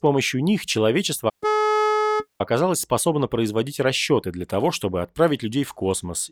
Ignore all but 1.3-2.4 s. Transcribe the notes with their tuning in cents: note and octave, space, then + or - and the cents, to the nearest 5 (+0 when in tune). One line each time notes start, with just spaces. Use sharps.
G#4 +45